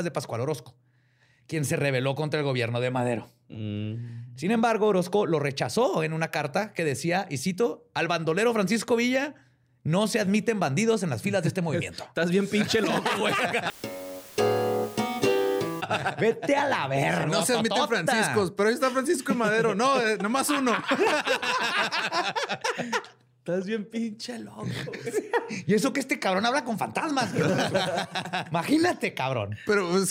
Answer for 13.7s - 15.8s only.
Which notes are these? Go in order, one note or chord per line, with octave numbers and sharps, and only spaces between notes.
F#2
A2 F#3 D4 G#4 B4 F5
A#3 B3
D4 E4 G4 B4 D#5
E3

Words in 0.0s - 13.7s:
de Pascual Orozco, quien se rebeló contra el gobierno de Madero. Mm. Sin embargo, Orozco lo rechazó en una carta que decía, y cito, al bandolero Francisco Villa no se admiten bandidos en las filas de este movimiento. Estás bien pinche loco, güey.